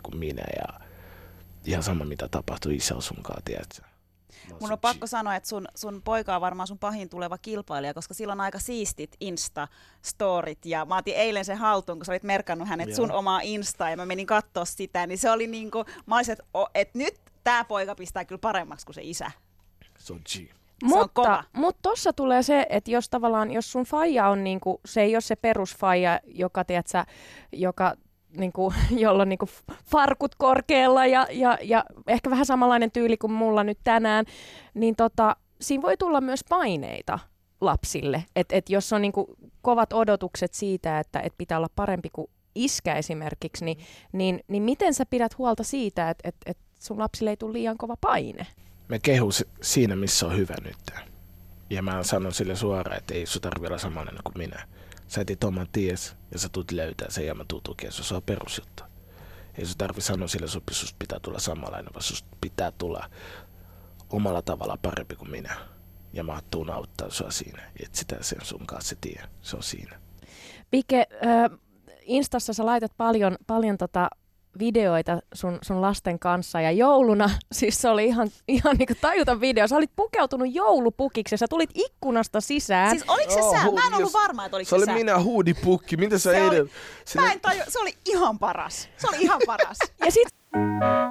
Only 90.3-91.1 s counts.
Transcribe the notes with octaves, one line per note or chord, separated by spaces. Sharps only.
G#2 G#3 D#4 F#5
B3 C#5 D#5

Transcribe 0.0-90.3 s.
kuin minä ja ihan sama mitä tapahtuu isä sunkaan, tiedätkö? Mun on pakko sanoa, että sun, sun poika on varmaan sun pahin tuleva kilpailija, koska sillä on aika siistit Insta-storit. Ja mä otin eilen sen haltuun, kun sä olit merkannut hänet Joo. sun omaa Insta ja mä menin katsoa sitä. Niin se oli niinku, mä olisin, että o- et nyt tämä poika pistää kyllä paremmaksi kuin se isä. Se on G. on Mutta, mutta tossa tulee se, että jos tavallaan, jos sun faija on niinku, se ei ole se perusfaija, joka, tiedätkö, joka niinku, jolla on niinku farkut korkealla ja, ja, ja ehkä vähän samanlainen tyyli kuin mulla nyt tänään, niin tota, siinä voi tulla myös paineita lapsille. Että et jos on niinku kovat odotukset siitä, että et pitää olla parempi kuin iskä esimerkiksi, niin, niin, niin miten sä pidät huolta siitä, että et, et sun lapsille ei tule liian kova paine? Me kehu si- siinä, missä on hyvä nyt. Ja mä sanon sille suoraan, että ei sun tarvi olla samanlainen kuin minä. Sä etit oman ties ja sä tulet löytää sen ja mä tuun tukea. Se on perusjuttu. Ei sun tarvi sanoa sille, että susta pitää tulla samanlainen, vaan susta pitää tulla omalla tavalla parempi kuin minä. Ja mä tuun auttaa sua siinä. Et sitä sen sun kanssa se tie. Se on siinä. Pike, äh, Instassa sä laitat paljon, paljon tota videoita sun, sun lasten kanssa ja jouluna, siis se oli ihan, ihan niinku tajuton video. Sä olit pukeutunut joulupukiksi ja sä tulit ikkunasta sisään. Siis oliko se Joo, sä? Mä en ollut jos- varma, että oliko Se se, oli minä huudipukki. Mitä sä Se oli- eilen... Mä en taju, se oli ihan paras. Se oli ihan paras. Ja sit